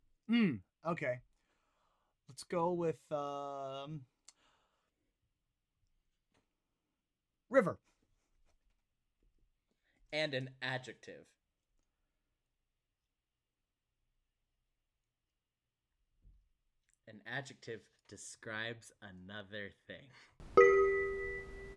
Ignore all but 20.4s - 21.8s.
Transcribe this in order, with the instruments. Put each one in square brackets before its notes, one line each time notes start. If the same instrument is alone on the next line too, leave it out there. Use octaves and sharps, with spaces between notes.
[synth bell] G4 B6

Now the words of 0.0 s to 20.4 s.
Mm, okay. Let's go with um river. And an adjective. An adjective describes another thing.